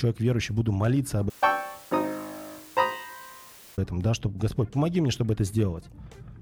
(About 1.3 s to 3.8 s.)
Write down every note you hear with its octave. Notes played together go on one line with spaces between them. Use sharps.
D5 G5 A5 C#6 E6
G#1 C4 D#4 D#6
C5 A#5 B5 D#6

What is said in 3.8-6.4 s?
этом, да, чтобы Господь, помоги мне, чтобы это сделать.